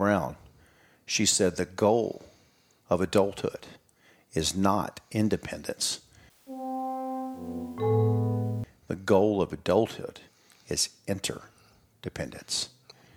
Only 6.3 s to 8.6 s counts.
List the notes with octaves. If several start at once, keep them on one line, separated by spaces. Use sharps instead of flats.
C4
F2 B3
A2 G#3 B3 A4 G#5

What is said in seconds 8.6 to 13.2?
The goal of adulthood is interdependence.